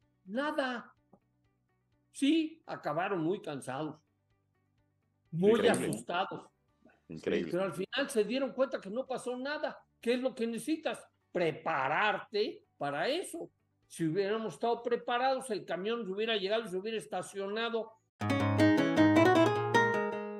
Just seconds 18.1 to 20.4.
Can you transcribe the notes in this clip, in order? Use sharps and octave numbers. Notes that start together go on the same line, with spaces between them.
G#2
C#4
G#2
G#3 D#4
E3 C#4
G#2 D#4
A#2 E4
F#4
A#2 E4
G#4
A#2
G#3 A#4
G#3
G#3